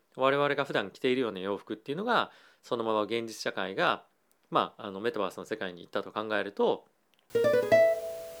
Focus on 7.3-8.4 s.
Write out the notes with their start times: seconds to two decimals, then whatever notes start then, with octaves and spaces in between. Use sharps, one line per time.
7.35 A#4
7.44 D5
7.53 B4
7.62 G#4
7.72 E5